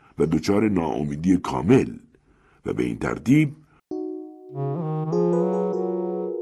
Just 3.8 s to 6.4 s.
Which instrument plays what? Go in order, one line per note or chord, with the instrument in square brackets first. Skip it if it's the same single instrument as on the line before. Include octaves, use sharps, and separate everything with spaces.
[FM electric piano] D#4 F#4
[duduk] C#3
F3
D#3
D#3
[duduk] F3 [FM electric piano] F4 G#4
[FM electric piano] G#4 B4
[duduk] F#3
[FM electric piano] G#4 B4
[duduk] F#3 [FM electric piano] F#4 A#4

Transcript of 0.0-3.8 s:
و دچار ناامیدی کامل و به این ترتیب